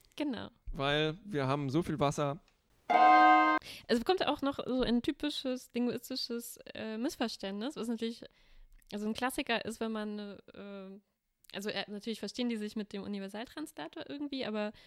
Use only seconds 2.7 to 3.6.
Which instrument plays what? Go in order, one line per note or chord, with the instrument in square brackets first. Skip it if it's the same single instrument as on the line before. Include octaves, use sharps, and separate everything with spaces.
[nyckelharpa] D#4 C5 [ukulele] F5 F#5